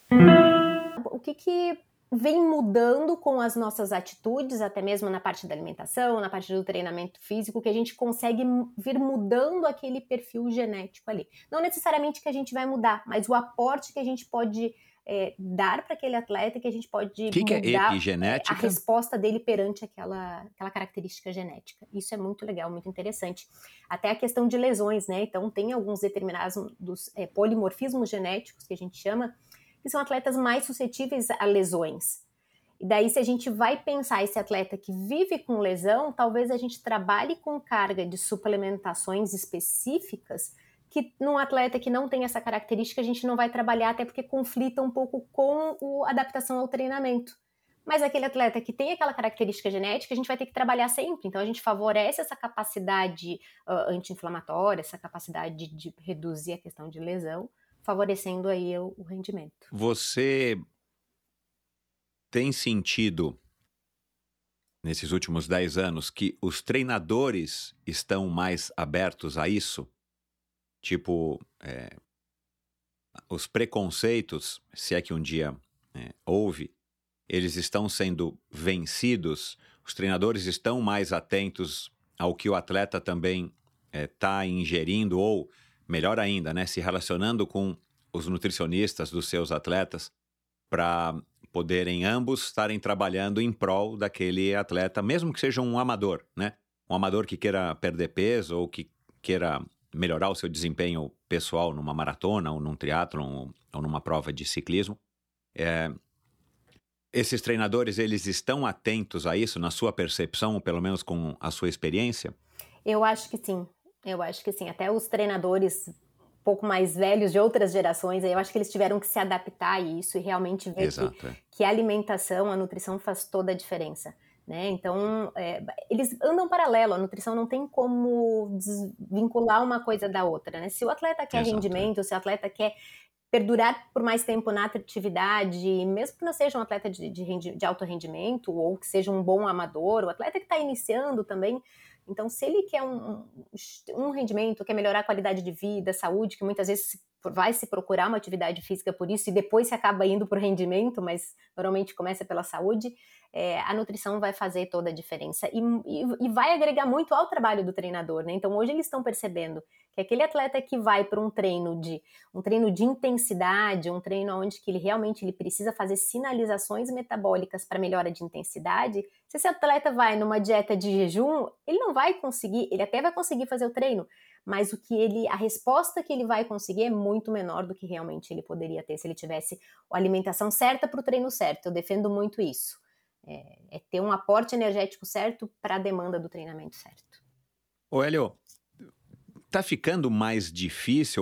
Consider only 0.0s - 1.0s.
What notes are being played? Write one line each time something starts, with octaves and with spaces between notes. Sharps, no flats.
B3
F3
E4